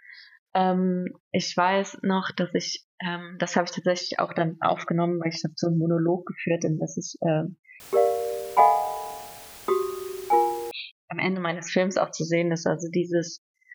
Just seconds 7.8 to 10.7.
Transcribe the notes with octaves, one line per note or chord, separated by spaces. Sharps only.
G4 A#4 D5 F5
A4 D#5 F5 F#5 G#5 B5
F#4 G4 D#6
F4 A#4 G#5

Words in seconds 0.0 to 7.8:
Ähm, ich weiß noch, dass ich, ähm, das habe ich tatsächlich auch dann aufgenommen, weil ich habe so einen Monolog geführt und das ist äh,